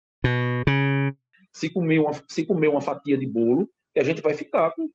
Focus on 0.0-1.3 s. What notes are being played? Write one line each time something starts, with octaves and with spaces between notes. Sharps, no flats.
B2
C#3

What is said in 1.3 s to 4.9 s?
se comer uma, se comer uma fatia de bolo, que a gente vai ficar, com,